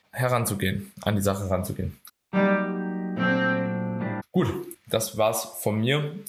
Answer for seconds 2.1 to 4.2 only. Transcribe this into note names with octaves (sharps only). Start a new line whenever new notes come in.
F#3 G3 A#3 D#4 G4
A#2 F#3 A3 C4 D4
A2 G3 A#3 D4 G4